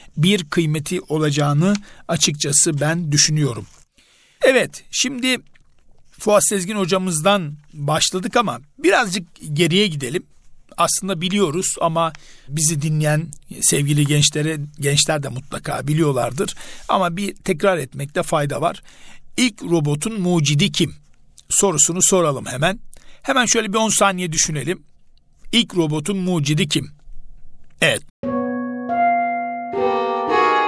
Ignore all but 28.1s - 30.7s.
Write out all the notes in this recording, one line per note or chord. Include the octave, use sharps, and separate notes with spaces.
B3 C#5
F5
A#3 G4 A4 B4
D#4 F#4 G#4 A#4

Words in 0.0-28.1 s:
bir kıymeti olacağını açıkçası ben düşünüyorum. Evet, şimdi Fuat Sezgin hocamızdan başladık ama birazcık geriye gidelim aslında biliyoruz ama bizi dinleyen sevgili gençlere gençler de mutlaka biliyorlardır. Ama bir tekrar etmekte fayda var. İlk robotun mucidi kim? Sorusunu soralım hemen. Hemen şöyle bir 10 saniye düşünelim. İlk robotun mucidi kim? Evet